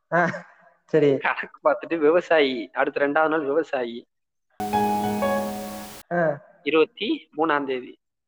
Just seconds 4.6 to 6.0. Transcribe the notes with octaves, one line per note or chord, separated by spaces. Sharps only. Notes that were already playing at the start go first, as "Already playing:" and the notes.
Already playing: G#2 F#5
G#2 G#5
G#2 F#5
C#5